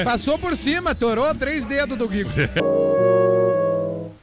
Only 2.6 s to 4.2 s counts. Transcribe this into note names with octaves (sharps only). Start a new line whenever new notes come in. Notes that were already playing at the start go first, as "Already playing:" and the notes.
Already playing: F#2 D#3 G#3 C#5
A#2 F#3
G#2 E3 G#3